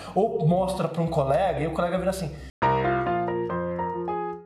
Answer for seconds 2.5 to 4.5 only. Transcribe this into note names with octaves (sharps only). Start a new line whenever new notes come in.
C2 A#4 A#5
F4 F5
A#2 F3 F4 F5
A#4 A#5
F2 C5 C6
A#4 A#5
F3
G#4 G#5